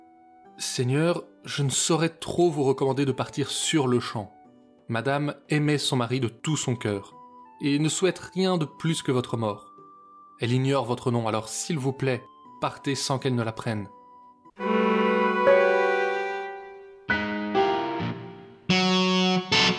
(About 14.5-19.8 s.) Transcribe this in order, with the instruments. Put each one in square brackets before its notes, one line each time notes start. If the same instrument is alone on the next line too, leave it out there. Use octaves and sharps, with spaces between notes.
[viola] G3 A3 [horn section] F#4 B4
[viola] G4 [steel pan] C#5
[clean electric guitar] G#3 D#4 [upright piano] F#6 B6
[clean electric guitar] E4 F4 A#4 [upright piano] G4
[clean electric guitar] A#2 D3 F3
[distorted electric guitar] F#3
F#3 A4